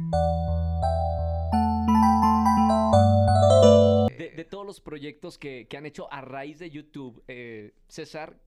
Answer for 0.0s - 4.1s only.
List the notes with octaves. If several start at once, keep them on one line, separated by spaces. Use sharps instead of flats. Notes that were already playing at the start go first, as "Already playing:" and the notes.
Already playing: E3
E2 D5 F#5
E2
E2 E5 G5
E2
A3 F#5 A5
A3 B5
A5
G5 B5
A3 A5 C6
G5 B5
A3
E5 G5
G2 D5 F#5
G2 F#5
E5
D5
C5 E5
A3 B4 D5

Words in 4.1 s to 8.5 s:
De, de todos los proyectos que, que han hecho a raíz de YouTube, eh, César,